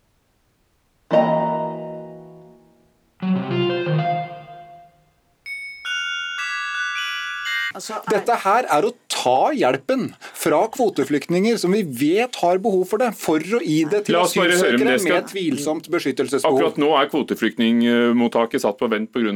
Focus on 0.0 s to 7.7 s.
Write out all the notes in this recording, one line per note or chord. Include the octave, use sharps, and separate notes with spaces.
E3 A#3 F#4 D#5 A#5
F#3
C3
F4
C5
D#3
F5
C#7
F6 F#6 F7
D6 G#6 B6 E7
F#6
D7 D#7 F#7
G6 A#6 C7 F#7